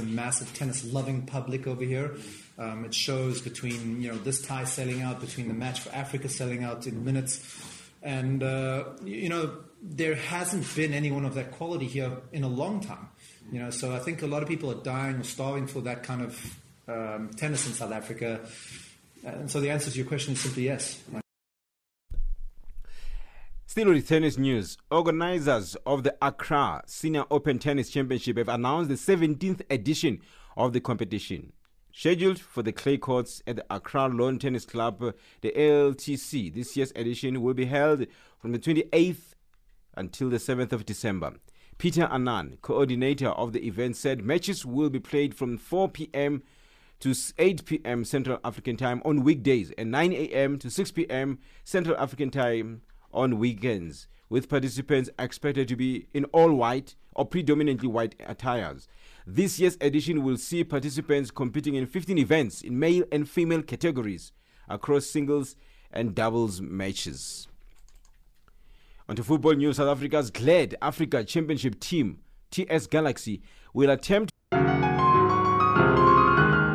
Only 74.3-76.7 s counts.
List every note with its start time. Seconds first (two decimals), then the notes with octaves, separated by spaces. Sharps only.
74.52 D#2 C#3 F#3 F5
74.67 F#5
74.83 G#5
74.99 C6
75.14 G#2 F#3
75.29 C#6
75.45 C#6
75.60 D#6
75.75 C#2 C3 F3 G#3 F6
75.97 C6
76.07 C#6
76.17 D#6
76.27 F6
76.37 D#2 D#3 G#3 F#6
76.53 F6